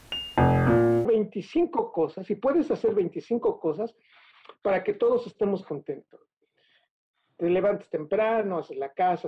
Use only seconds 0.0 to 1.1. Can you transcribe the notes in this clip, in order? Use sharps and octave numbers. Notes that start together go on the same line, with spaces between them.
F7
F1
A#2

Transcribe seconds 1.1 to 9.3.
25 cosas y puedes hacer 25 cosas para que todos estemos contentos te levantas temprano, haces la casa,